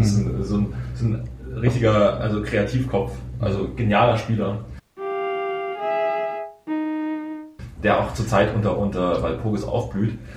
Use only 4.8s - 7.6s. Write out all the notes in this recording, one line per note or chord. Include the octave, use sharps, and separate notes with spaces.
G4 F5
G#4 E5
D#4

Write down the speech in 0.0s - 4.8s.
Das ist ein, so, ein, so ein richtiger also Kreativkopf, also genialer Spieler,